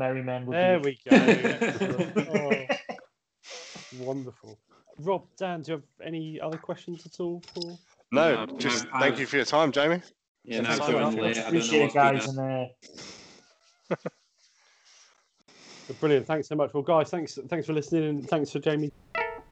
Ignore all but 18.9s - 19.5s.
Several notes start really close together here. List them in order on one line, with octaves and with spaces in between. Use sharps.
E5 A#4 A4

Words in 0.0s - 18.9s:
merry men. Would There be, we go. Oh, wonderful. Rob, Dan, do you have any other questions at all? For... No, No, just no, thank I've- you for your time, Jamie. yeah no, Thanks it's so much. late. I don't Appreciate it, guys. And uh, brilliant. Thanks so much. Well, guys, thanks thanks for listening and thanks for Jamie